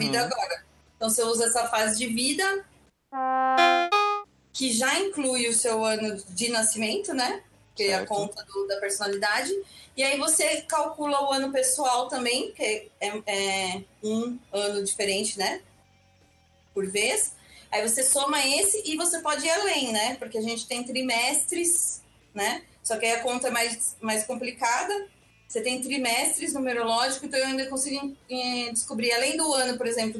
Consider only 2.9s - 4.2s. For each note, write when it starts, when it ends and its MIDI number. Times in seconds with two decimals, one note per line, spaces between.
3.14 3.82 60
3.58 3.85 65
3.92 4.17 68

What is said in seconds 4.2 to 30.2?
que já inclui o seu ano de nascimento, né? Que é a Certo. conta do- da personalidade. E aí você calcula o ano pessoal também, que é, é um ano diferente, né? Por vez. Aí você soma esse e você pode ir além, né? Porque a gente tem trimestres, né? Só que aí a conta é mais, mais complicada. Você tem trimestres numerológicos, então eu ainda consigo eh, descobrir, além do ano, por exemplo,